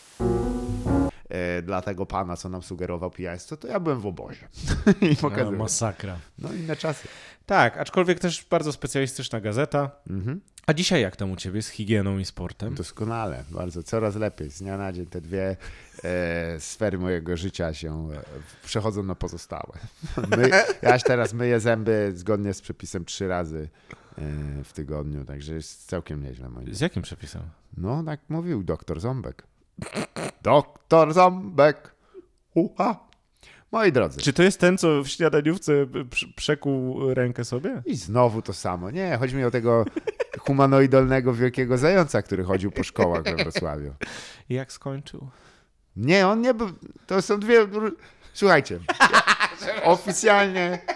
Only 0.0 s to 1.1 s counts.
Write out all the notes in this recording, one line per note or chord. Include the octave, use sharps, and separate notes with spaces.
A#1 A#2 F#3 A#3
F1 B3
G#2
D#1 A#1 D#2 C#4